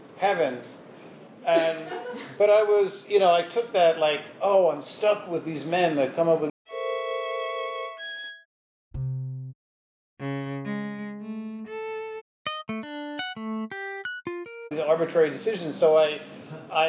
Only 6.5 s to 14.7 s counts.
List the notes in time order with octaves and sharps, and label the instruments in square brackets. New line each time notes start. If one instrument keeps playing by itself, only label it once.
[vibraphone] A4 A#4 C5 [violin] E5 C#6
[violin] G#6
[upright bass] C3
[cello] C#3
G#3
A3
A4
[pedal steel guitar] D#5
A3
D4
F#5
A3
G4
F#6
F4
A#4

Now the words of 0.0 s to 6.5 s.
heavens. And but I was, you know, I took that like, oh, I'm stuck with these men that come up with